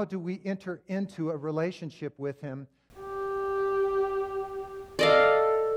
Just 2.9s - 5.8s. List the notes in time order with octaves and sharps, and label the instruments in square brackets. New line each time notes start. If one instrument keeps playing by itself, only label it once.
[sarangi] G4
[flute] A4 [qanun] D5 D#5 F5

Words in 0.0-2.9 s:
do we enter into a relationship with Him